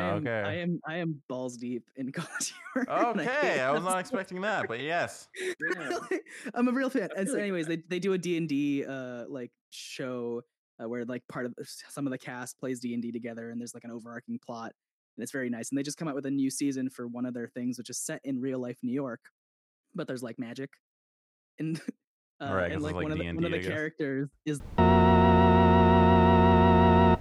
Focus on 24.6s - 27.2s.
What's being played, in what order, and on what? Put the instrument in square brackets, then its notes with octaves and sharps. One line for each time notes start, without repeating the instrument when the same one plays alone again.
[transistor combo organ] F2 A#3 F#4 E5 A#5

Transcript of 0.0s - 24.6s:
am, okay. I am I am balls deep in college humor. okay, I was not so expecting that, but yes. Yeah. I'm a real fan. And so anyways, they they do a D&D uh like show uh, where like part of some of the cast plays D&D together and there's like an overarching plot and it's very nice. And they just come out with a new season for one of their things which is set in real life New York, but there's like magic. And uh, Right, 'cause and like, like one of the, D&D, one of the characters is